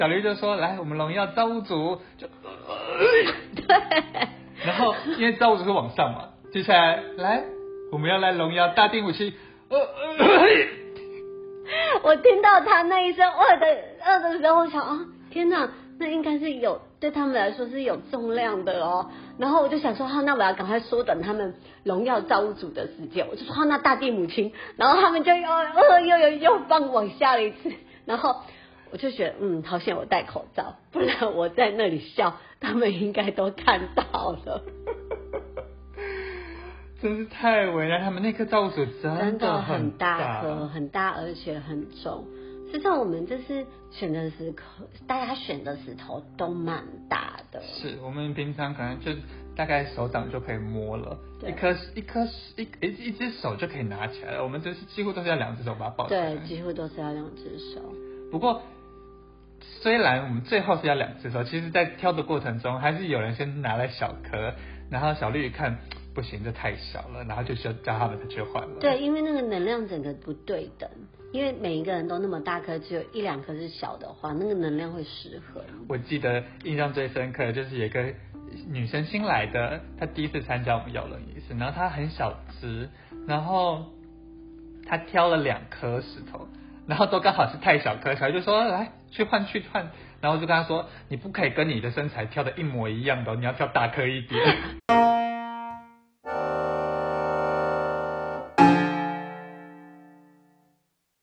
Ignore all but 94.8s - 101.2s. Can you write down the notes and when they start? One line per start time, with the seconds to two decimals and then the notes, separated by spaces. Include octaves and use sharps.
94.89 A#3
96.26 D#2 C4 A#4 D5 F#5 A5
98.58 D3 F3 G#5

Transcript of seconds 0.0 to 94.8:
小绿就说，来，我们荣耀造物主，就对，然后因为造物主是往上嘛，接下来来。我们要来荣耀大地母亲。呃，我听到他那一声“呃”的“饿”的时候，我想啊，天哪，那应该是有对他们来说是有重量的哦。然后我就想说，哈，那我要赶快缩短他们荣耀造物主的时间。我就说，哈，那大地母亲。然后他们就又呃又又又放往下了一次。然后我就觉得，嗯，好险我戴口罩，不然我在那里笑，他们应该都看到了。真是太为难他们，那颗造物主真的很大颗，很大，而且很重。实际上，我们这次选的石头，大家选的石头都蛮大的。是我们平常可能就大概手掌就可以摸了，一颗一颗一一一只手就可以拿起来了。我们这是几乎都是要两只手把它抱起来。对，几乎都是要两只手。不过，虽然我们最后是要两只手，其实在挑的过程中，还是有人先拿了小颗，然后小绿一看。不行，这太小了，然后就需要叫他们去换了。对，因为那个能量整个不对等，因为每一个人都那么大颗，只有一两颗是小的话，那个能量会失衡。我记得印象最深刻的就是有一个女生新来的，她第一次参加我们摇轮仪式，然后她很小只，然后她挑了两颗石头，然后都刚好是太小颗，小孩就说来去换去换。然后就跟他说，你不可以跟你的身材跳的一模一样的，你要跳大颗一点。